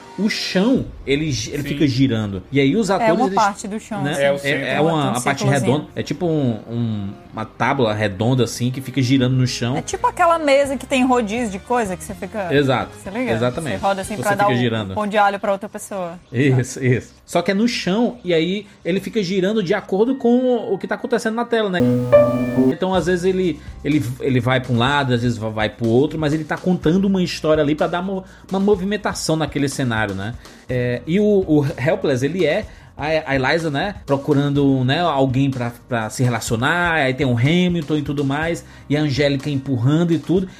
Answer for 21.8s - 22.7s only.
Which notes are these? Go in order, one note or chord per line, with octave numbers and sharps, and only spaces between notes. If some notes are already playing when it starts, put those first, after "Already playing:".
Already playing: B2 B3
D5
C3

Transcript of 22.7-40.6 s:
Então às vezes ele, ele, ele vai pra um lado, às vezes vai pro outro, mas ele tá contando uma história ali pra dar mo- uma movimentação naquele cenário, né? É, e o, o Helpless, ele é a, a Eliza, né, procurando né, alguém pra, pra se relacionar, aí tem o Hamilton e tudo mais, e a Angélica empurrando e tudo.